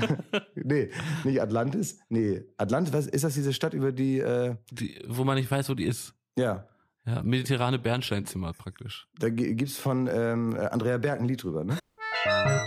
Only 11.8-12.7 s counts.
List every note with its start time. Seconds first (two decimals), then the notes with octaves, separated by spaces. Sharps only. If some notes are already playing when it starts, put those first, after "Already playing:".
12.00 A4
12.12 B4 E5 F5
12.25 G2 D#5 A5 D#6 E6
12.45 A2 C#3 F5 B6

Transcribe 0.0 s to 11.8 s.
Nee, nicht Atlantis. Nee, Atlantis, was ist das diese Stadt über die, äh, Die, wo man nicht weiß, wo die ist. ja, Ja, mediterrane Bernsteinzimmer praktisch. da gi- gibt's von ähm, Andrea Berg ein Lied drüber, ne?